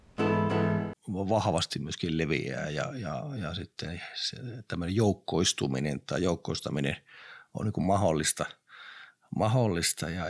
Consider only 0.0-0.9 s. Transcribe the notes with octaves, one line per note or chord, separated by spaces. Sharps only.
G#2 E3 B3 E4 A4
G#2 E3 B3 E4 A4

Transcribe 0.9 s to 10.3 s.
vahvasti myöskin leviää ja, ja, ja sitten tämmöinen joukkoistuminen tai joukkoistaminen on niin kuin mahdollista, mahdollista. Ja,